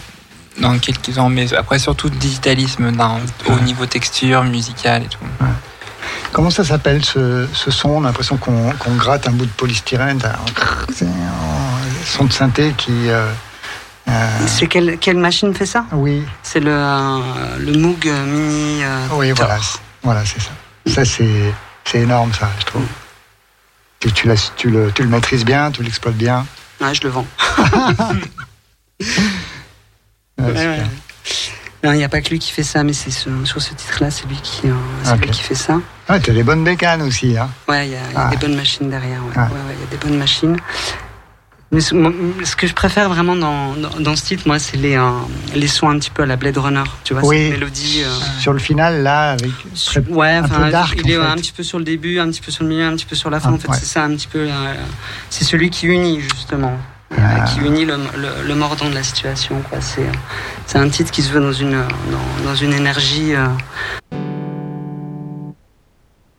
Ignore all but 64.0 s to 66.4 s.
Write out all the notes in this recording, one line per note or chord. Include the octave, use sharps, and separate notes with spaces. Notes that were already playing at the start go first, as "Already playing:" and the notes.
D3 E3 F#3 G3 B3